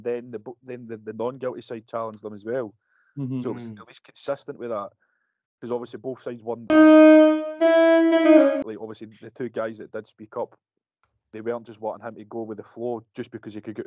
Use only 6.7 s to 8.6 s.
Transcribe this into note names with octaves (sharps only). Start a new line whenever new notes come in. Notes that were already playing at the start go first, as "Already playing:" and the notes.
Already playing: D#4
E4
E4
D#4
C#4